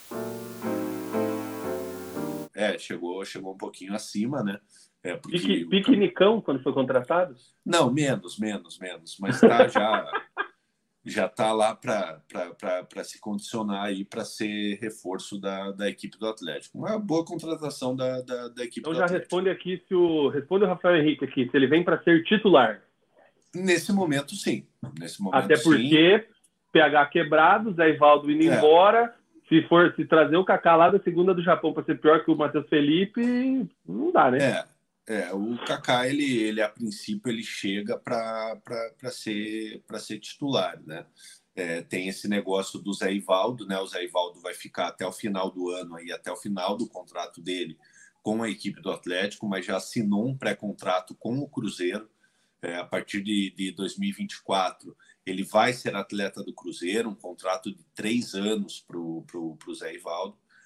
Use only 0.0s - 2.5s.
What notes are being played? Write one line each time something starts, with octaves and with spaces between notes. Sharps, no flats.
A#2 F#3 A3
A2 F#3 C4 D#4
A2 A3 C4 D#4
F#2 F#3 A3 C4
D#3 G3 A#3 D4